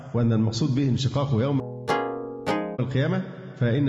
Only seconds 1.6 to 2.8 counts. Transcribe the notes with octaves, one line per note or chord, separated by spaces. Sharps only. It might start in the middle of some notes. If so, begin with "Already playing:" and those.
Already playing: B2 G#3
B2 A#3 C#4 F4 G#4
F3 G#3 D#4 G#4